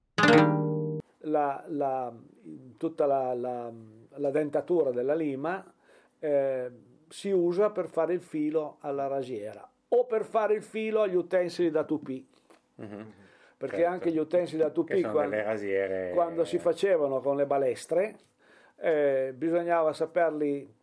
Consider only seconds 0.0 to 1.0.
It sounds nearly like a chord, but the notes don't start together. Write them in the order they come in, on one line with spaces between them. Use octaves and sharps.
G#3 D4 A#3 D#3 G3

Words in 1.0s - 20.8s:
la- la- tutta la, la- dentatura della lima, eh, si usa per fare il filo alla rasiera o per fare il filo agli utensili da tupì. Mhm. Perché Certo. anche gli utensili da tupì quando, rasiere... quando si facevano con le balestre eh, bisognava saperli